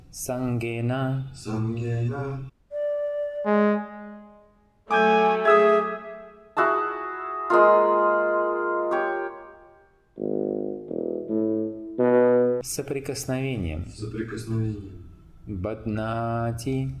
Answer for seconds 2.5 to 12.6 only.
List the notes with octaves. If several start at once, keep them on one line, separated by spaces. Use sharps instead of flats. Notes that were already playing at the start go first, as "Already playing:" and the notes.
D5
G#3
F#3 A3 G#5 D6 G6
G#4 E5 D#6 E6 G#6
E4 F#4 G#4 A5
G#3 A#3 F4
G4 C#5
G#1
E1
A2
B2